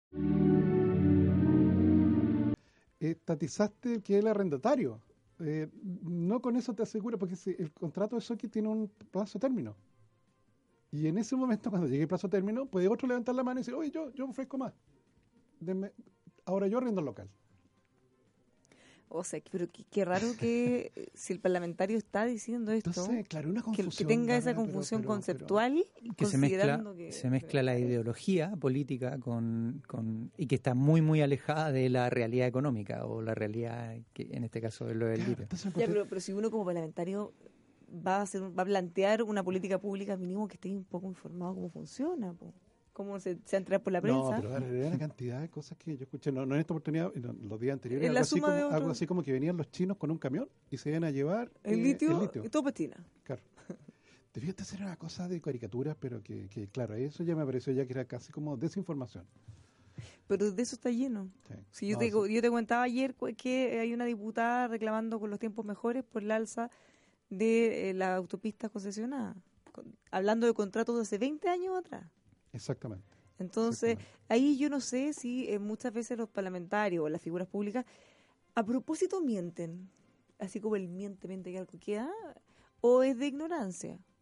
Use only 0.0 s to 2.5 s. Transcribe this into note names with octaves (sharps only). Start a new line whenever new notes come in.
D#2 D#3 G3 D4 F#4
A2 F#3 A3 F#4 A4
F#2 D3 F#3 D4
C3 F#3 A3 D#4
F#2 F#3 A#3
A#2 A3 D4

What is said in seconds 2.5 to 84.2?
estatizaste que es el arrendatario. Eh, no con eso te asegura, porque si el contrato de Soki tiene un plazo término. Y en ese momento, cuando llegue el plazo término, puede otro levantar la mano y decir, oye, yo, yo ofrezco más. Denme- ahora yo arriendo el local. O sea, pero qué, qué raro que eh, si el parlamentario está diciendo esto, Entonces, claro, una que, confusión. que tenga esa confusión pero- pero- conceptual, que se mezcla, considerando que... se mezcla la ideología política con, con y que está muy muy alejada de la realidad económica o la realidad que en este caso es lo del Claro, litio. Ya, pero, pero si uno como parlamentario va a hacer, va a plantear una política pública, mínimo que esté un poco informado cómo funciona, po. Cómo se, se entra por la No, prensa. pero ahora, era una cantidad de cosas que yo escuché, no, no en esta oportunidad, en los días anteriores, algo así, como, de algo así como que venían los chinos con un camión y se iban a llevar el, eh, litio, el litio. y todo pestina. Claro. Debía ser una cosa de caricaturas, pero que, que, claro, eso ya me pareció ya que era casi como desinformación. Pero de eso está lleno. Sí. Si yo, No, te, sí. yo te contaba ayer que hay una diputada reclamando con los tiempos mejores por la alza de eh, la autopista concesionada, con- hablando de contratos de hace 20 años atrás. Exactamente. Entonces, Exactamente. ahí yo no sé si eh, muchas veces los parlamentarios o las figuras públicas a propósito mienten, así como el miente, miente que algo queda, o es de ignorancia.